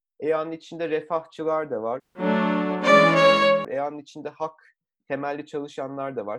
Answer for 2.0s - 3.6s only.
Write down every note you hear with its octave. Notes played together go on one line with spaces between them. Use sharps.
F#3 A3 D4
E3 G#3 C#4 D5
C#5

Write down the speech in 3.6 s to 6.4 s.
EA'nın içinde hak temelli çalışanlar da var.